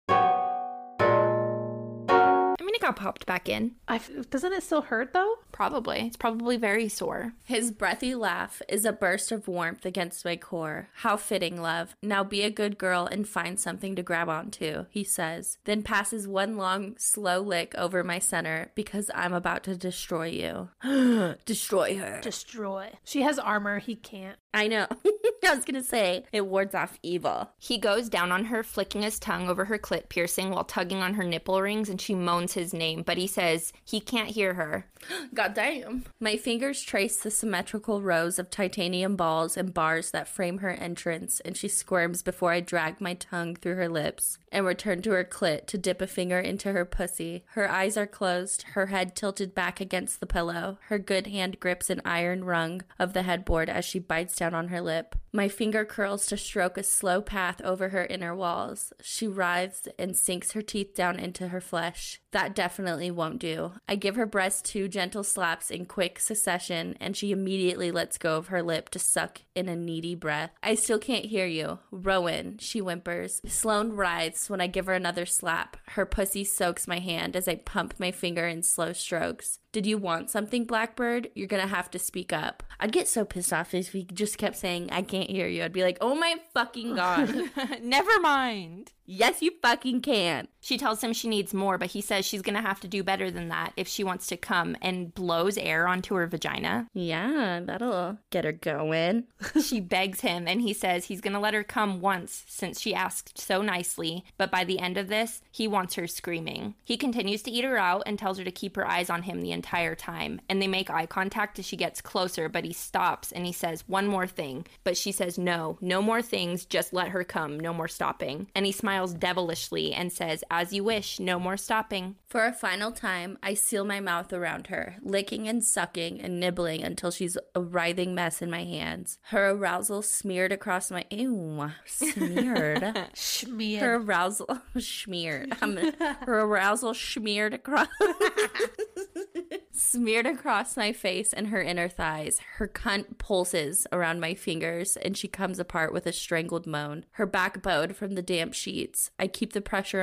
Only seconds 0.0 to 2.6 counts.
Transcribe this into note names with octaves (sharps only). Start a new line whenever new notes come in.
B3 G4 C#5
A#2 G#3 A4 B4
B3 C#4 F#4 A#4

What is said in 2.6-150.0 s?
I mean, it got popped back in. I f- doesn't it still hurt though? Probably. It's probably very sore. His breathy laugh is a burst of warmth against my core. How fitting, love. Now be a good girl and find something to grab onto, he says, then passes one long, slow lick over my center because I'm about to destroy you. destroy her. Destroy. She has armor. He can't. I know. I was gonna say it wards off evil. He goes down on her, flicking his tongue over her clit piercing while tugging on her nipple rings, and she moans his name, but he says he can't hear her. God damn. My fingers trace the symmetrical rows of titanium balls and bars that frame her entrance, and she squirms before I drag my tongue through her lips and return to her clit to dip a finger into her pussy. Her eyes are closed, her head tilted back against the pillow. Her good hand grips an iron rung of the headboard as she bites down on her lip. My finger curls to stroke a slow path over her inner walls. She writhes and sinks her teeth down into her flesh. That definitely won't do. I give her breast two gentle slaps in quick succession, and she immediately lets go of her lip to suck in a needy breath. I still can't hear you. Rowan, she whimpers. Sloane writhes when I give her another slap. Her pussy soaks my hand as I pump my finger in slow strokes. Did you want something, Blackbird? You're gonna have to speak up. I'd get so pissed off if he just kept saying, I can't hear you. I'd be like, oh my fucking god. Never mind. Yes, you fucking can. She tells him she needs more, but he says she's going to have to do better than that if she wants to come and blows air onto her vagina. Yeah, that'll get her going. she begs him, and he says he's going to let her come once since she asked so nicely, but by the end of this, he wants her screaming. He continues to eat her out and tells her to keep her eyes on him the entire time, and they make eye contact as she gets closer, but he stops and he says, One more thing. But she says, No, no more things, just let her come, no more stopping. And he smiles devilishly and says, As you wish, no more stopping. For a final time, I seal my mouth around her, licking and sucking and nibbling until she's a writhing mess in my hands. Her arousal smeared across my ew, smeared. smeared. her arousal smeared. Um, her arousal smeared across smeared across my face and her inner thighs. Her cunt pulses around my fingers and she comes apart with a strangled moan. Her back bowed from the damp sheets. I keep the pressure